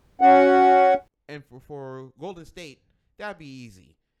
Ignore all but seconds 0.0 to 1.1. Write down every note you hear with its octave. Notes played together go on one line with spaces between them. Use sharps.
C#4 F#4 F#5